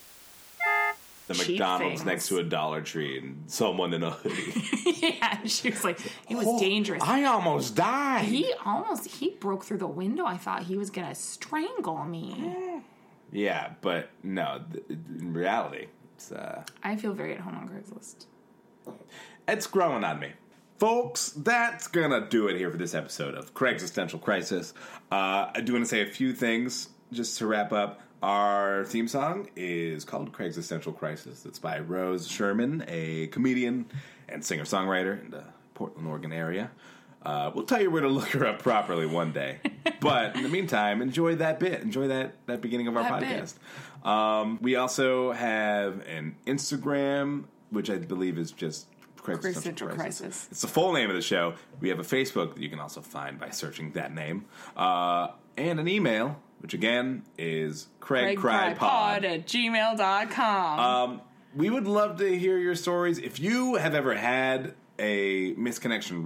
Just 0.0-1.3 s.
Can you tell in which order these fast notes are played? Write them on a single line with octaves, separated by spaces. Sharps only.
F5 A5 G#4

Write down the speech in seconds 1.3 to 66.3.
"Oh, a McDonald's things." next to a Dollar Tree and someone in a hoodie. yeah, and she was like, it was dangerous. I almost died. he almost he broke through the window. I thought he was gonna strangle me. yeah, but no, th- in reality, it's uh, I feel very at home on Craigslist. it's growing on me. Folks, that's gonna do it here for this episode of Craig's Existential Crisis. Uh, I do want to say a few things just to wrap up. Our theme song is called Craig's Existential Crisis. It's by Rose Sherman, a comedian and singer songwriter in the Portland, Oregon area. Uh, we'll tell you where to look her up properly one day. But in the meantime, enjoy that bit. Enjoy that, that beginning of our That podcast. Um, we also have an Instagram, which I believe is just Central Crisis. Crisis. It's the full name of the show. We have a Facebook that you can also find by searching that name. Uh, and an email, which again is Craig, Cry Pod. at gmail.com. Um, we would love to hear your stories. If you have ever had a misconnection